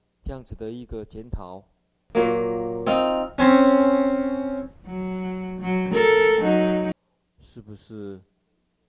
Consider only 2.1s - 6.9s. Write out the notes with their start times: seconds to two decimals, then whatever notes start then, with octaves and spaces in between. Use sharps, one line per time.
2.15 A#2 F#3 A#3
2.86 C4 D#4 F4
3.38 C4 C#4
4.86 F#3
5.61 F#3
5.93 A4 A#4
6.41 F#3 D#4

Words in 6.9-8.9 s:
是不是